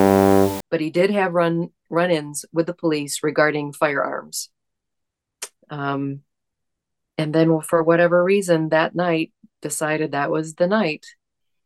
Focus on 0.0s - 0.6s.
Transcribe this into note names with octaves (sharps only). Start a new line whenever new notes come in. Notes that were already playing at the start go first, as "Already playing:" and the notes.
Already playing: G2